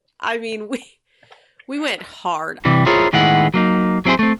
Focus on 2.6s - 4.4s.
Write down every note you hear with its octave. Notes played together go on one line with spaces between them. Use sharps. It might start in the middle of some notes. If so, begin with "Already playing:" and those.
C3 E3 G3
E4 F4 G#4 A#4 C5 C#5
A2 D#3 G#3 B3 E4 F#5
F#3 A#3 D#4
F#3 C4 E4 G#4 C5
A3 C4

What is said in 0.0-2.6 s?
I mean, we we went hard.